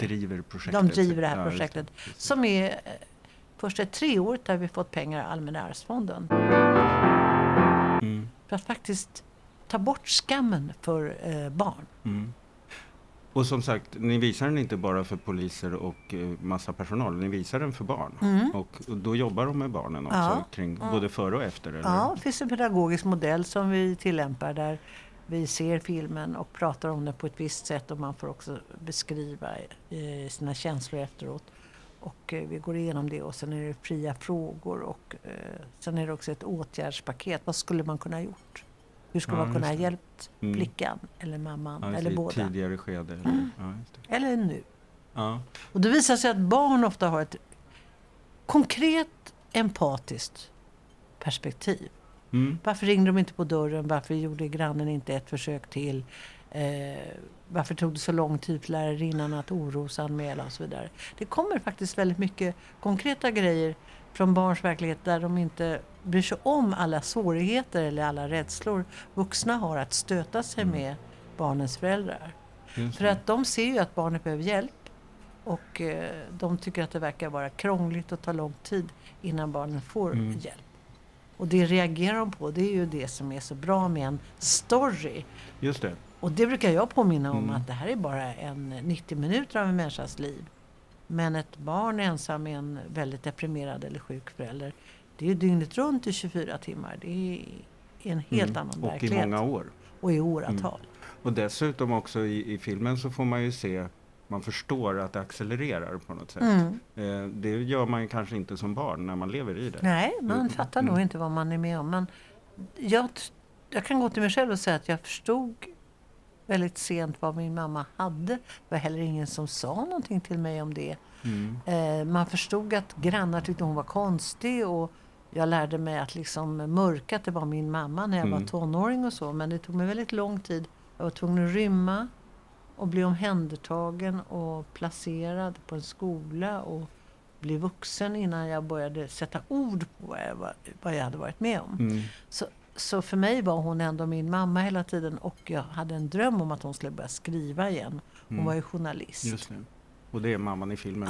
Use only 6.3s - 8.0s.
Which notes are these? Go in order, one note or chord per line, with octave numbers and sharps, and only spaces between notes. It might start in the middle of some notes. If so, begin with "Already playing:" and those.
Already playing: A2 F3 B3 D4
F3 B3 D4
F1
F2 C3 F3
F1
F2 C3 F3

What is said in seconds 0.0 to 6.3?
Driver projektet. De driver det här ja, projektet. Det, som är eh, första tre året där vi fått pengar av Allmänna arvsfonden.